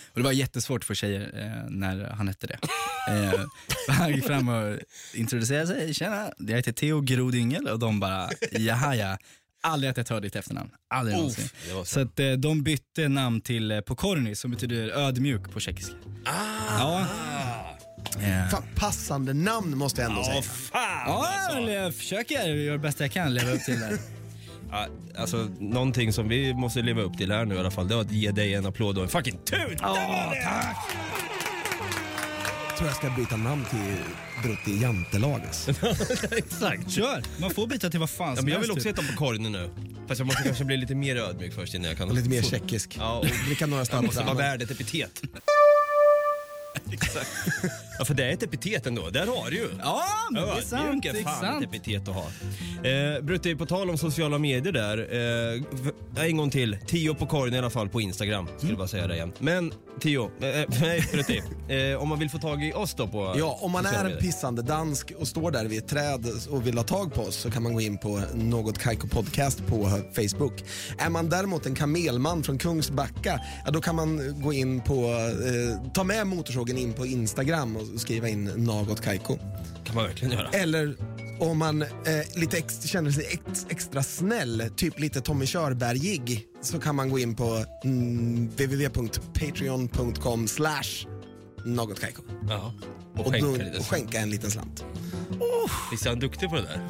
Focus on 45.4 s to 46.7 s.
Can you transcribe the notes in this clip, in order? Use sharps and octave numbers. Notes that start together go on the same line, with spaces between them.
D5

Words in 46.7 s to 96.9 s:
Exakt. Ja, för det är ett epitet ändå. Där har du ju. Ja, men det är sant. Det är fan ett epitet att ha. Eh, Brutti, på tal om sociala medier där. Eh, en gång till. Tio på korgen i alla fall på Instagram. Skulle Mm. bara säga det igen. Men Tio, eh, nej Brutti. Eh, om man vill få tag i oss då på Ja, om man sociala är en medier. pissande dansk och står där vid ett träd och vill ha tag på oss så kan man gå in på något Kaiko podcast på Facebook. Är man däremot en kamelman från Kungsbacka, ja, då kan man gå in på, eh, ta med motorsågen in på Instagram och skriva in något Kaiko. kan man verkligen göra. Eller om man eh, lite ex, känner sig ex, extra snäll, typ lite Tommy Körbergig, så kan man gå in på mm, www.patreon.com slash något Kaiko. Ja. Och Och, skänka då, lite. och skänka en liten slant. Visst är han duktig på det där?